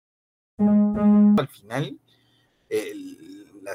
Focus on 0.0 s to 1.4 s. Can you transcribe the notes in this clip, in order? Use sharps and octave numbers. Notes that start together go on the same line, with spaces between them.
G#3
G#3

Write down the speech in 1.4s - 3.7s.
al final, el, la,